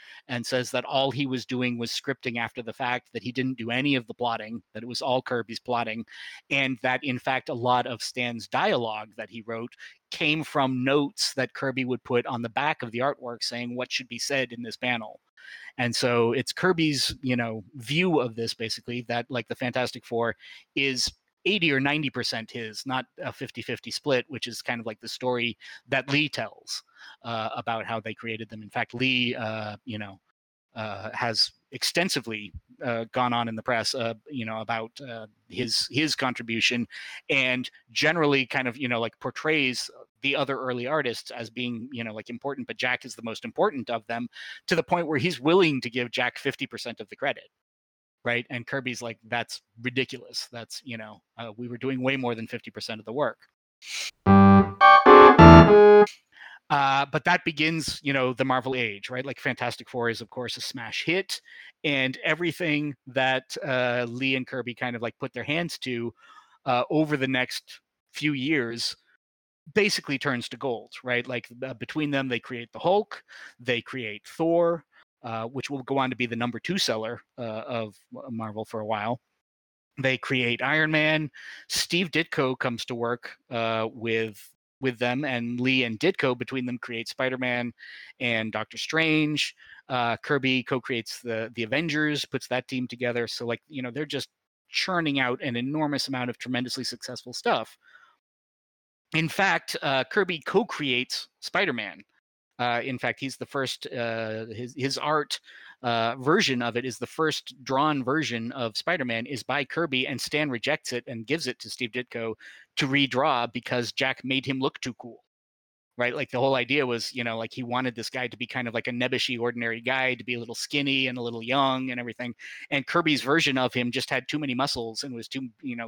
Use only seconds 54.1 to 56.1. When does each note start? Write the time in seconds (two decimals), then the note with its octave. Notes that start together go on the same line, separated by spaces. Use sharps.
54.26 G2
54.81 D5 G5 C#6
55.06 C4 D4 F#4 G#4 A4
55.39 E2 D3 E3 A3 A5 F6
55.68 G#3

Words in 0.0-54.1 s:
and says that all he was doing was scripting after the fact that he didn't do any of the plotting that it was all Kirby's plotting and that in fact a lot of Stan's dialogue that he wrote came from notes that Kirby would put on the back of the artwork saying what should be said in this panel and so it's Kirby's, you know, view of this basically that like the Fantastic Four is 80 or 90% his, not a 50 50 split, which is kind of like the story that Lee tells uh, about how they created them. In fact, Lee, uh, you know, uh, has extensively uh, gone on in the press, uh, you know, about uh, his his contribution, and generally kind of you know like portrays the other early artists as being you know like important, but Jack is the most important of them to the point where he's willing to give Jack fifty percent of the credit, right? And Kirby's like, that's ridiculous. That's you know, uh, we were doing way more than fifty percent of the work.